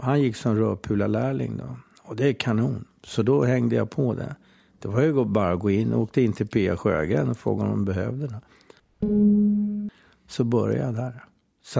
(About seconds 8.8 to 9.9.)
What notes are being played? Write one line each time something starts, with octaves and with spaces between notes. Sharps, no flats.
G#3